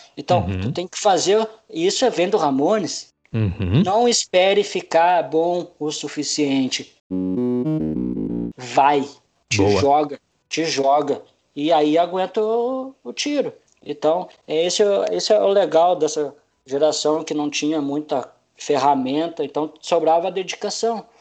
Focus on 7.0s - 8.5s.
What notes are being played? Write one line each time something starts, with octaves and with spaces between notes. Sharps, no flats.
F#2
B2
D#3
D#2
B1
G#1
A#1